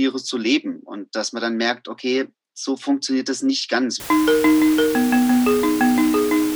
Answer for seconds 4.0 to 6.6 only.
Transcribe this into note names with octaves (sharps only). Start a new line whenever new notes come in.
D#4
A#4
D#4
D#4
A#4
B3
B3
B3
G#4
D#4
B3
D#4
G#4
D#4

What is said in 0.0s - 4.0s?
Virus zu leben. Und dass man dann merkt, okay, so funktioniert das nicht ganz.